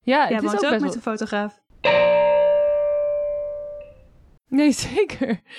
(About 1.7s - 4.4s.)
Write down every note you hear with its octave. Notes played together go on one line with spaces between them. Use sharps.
C5 D5 A#5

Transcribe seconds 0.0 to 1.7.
Ja, het is ook ook best met een fotograaf.